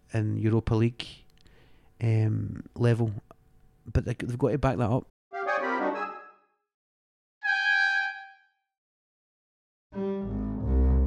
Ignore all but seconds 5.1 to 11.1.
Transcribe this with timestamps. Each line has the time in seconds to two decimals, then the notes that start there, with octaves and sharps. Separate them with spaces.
5.33 G4 F5
5.47 C#5 D5 G5 G#5 C#6 D#6
5.61 C4 F4 G4 A#4 B5
5.79 G3 D4 D#4 F#4
5.94 G#4 G#5 E6
7.44 G5 G#5
9.94 G3
10.27 G#1
10.64 C2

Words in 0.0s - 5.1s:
in Europa League um, level, but they, have got to back that up.